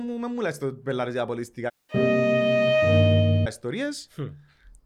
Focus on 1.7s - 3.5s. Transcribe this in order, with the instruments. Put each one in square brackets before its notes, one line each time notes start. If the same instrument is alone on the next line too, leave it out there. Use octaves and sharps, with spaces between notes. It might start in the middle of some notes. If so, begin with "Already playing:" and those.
[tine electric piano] C3 G3 A#3 [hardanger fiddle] D#5
[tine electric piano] G2 D#3 A#3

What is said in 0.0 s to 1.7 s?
μου, με μου λες το πελάρες για πολιτιστικά